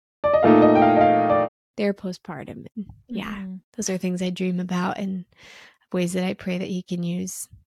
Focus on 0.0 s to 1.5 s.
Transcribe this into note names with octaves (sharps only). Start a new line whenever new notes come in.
D5
D#5
A#2 A3 D#4 F5
D#5
G5
F5
D#5
F5
D5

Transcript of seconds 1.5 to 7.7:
their postpartum. And yeah, mm-hmm. those are things I dream about and ways that I pray that He can use